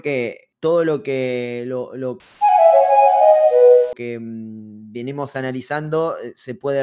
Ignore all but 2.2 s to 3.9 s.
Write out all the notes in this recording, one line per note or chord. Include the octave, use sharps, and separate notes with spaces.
G#5
F#5
E5
C#5
G#5
F#5
D#5
B4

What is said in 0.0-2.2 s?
que todo lo que, lo,